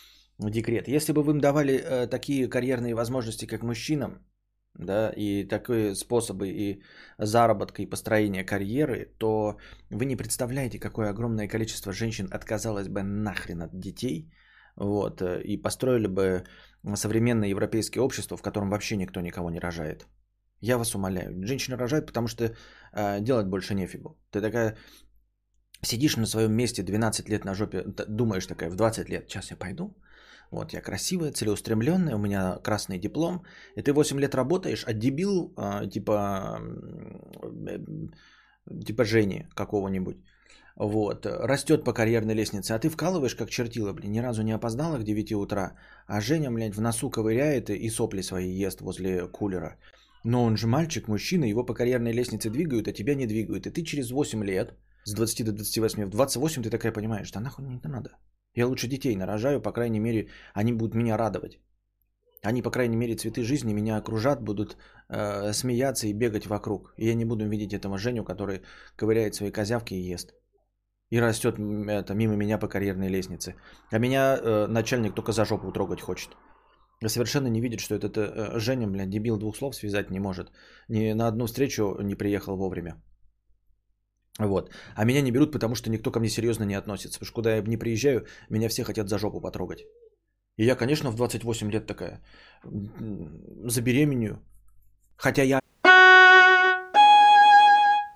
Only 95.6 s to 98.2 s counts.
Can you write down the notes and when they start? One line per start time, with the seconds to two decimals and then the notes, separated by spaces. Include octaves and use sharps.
95.84 F#4
96.95 G#5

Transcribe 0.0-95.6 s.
Декрет. Если бы вы им давали э, такие карьерные возможности, как мужчинам, да, и такие способы и заработка, и построения карьеры, то вы не представляете, какое огромное количество женщин отказалось бы нахрен от детей, вот, э, и построили бы современное европейское общество, в котором вообще никто никого не рожает. Я вас умоляю. Женщины рожают, потому что э, делать больше нефигу. Ты такая сидишь на своем месте 12 лет на жопе, думаешь такая, в 20 лет, сейчас я пойду, вот, я красивая, целеустремленная, у меня красный диплом, и ты 8 лет работаешь, а дебил, э, типа, э, типа Жени какого-нибудь, вот, растет по карьерной лестнице, а ты вкалываешь как чертила, блин, ни разу не опоздала к 9 утра, а Женя, блядь, в носу ковыряет и сопли свои ест возле кулера. Но он же мальчик, мужчина, его по карьерной лестнице двигают, а тебя не двигают. И ты через 8 лет, с 20 до 28, в 28 ты такая понимаешь, да нахуй мне это надо. Я лучше детей нарожаю, по крайней мере, они будут меня радовать. Они, по крайней мере, цветы жизни меня окружат, будут э, смеяться и бегать вокруг. И я не буду видеть этого Женю, который ковыряет свои козявки и ест. И растет это, мимо меня по карьерной лестнице. А меня э, начальник только за жопу трогать хочет совершенно не видит, что этот э, Женя, блядь, дебил двух слов связать не может. Ни на одну встречу не приехал вовремя. Вот. А меня не берут, потому что никто ко мне серьезно не относится. Потому что куда я не приезжаю, меня все хотят за жопу потрогать. И я, конечно, в 28 лет такая забеременю. Хотя я